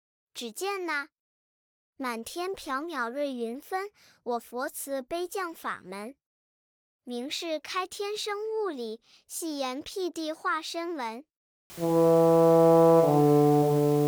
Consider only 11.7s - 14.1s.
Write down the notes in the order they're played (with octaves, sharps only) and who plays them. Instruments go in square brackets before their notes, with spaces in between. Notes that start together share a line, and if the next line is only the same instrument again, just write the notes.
[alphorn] E3
D3
D3